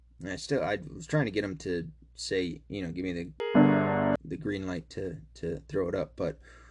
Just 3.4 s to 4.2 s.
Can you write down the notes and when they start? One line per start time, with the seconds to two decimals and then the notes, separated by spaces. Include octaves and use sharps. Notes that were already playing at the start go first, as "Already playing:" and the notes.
Already playing: G#4 A#4
3.54 G1 G2 D3